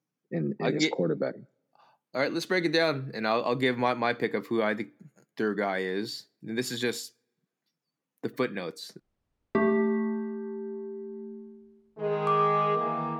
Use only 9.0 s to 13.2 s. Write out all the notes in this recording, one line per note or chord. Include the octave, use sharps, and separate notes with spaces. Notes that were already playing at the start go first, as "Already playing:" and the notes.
A3 G4
D#3 G#3 G#4
D6
D#3 E3 A#3